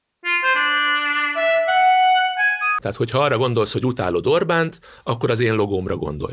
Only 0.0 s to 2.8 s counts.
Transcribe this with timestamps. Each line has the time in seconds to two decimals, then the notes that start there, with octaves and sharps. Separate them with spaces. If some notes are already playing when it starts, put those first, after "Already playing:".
0.25 F4
0.43 C5
0.55 D4
1.35 E5
1.68 F#5
2.38 G#5
2.61 D#6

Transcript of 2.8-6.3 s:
Tehát hogyha arra gondolsz, hogy utálod Orbánt, akkor az én logómra gondolj.